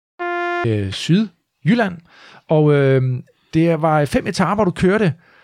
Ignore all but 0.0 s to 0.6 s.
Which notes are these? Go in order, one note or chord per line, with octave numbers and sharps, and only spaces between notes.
F4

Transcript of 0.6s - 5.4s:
øh, Sydjylland. Og øh, det var fem etaper, du kørte,